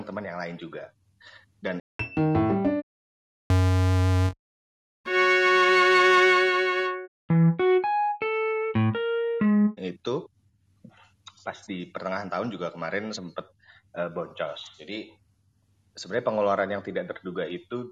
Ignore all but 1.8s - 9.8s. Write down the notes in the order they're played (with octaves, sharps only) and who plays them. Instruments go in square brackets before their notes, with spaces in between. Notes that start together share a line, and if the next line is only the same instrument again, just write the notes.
[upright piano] E7
D#3
A2
G3
D4
[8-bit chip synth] F#2
[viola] F#4 C#5
[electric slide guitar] E3
F#4
G#5
A4
A2
A#4
G#3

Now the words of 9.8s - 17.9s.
itu pas di pertengahan tahun juga kemarin sempat uh, boncos. Jadi sebenarnya pengeluaran yang tidak terduga itu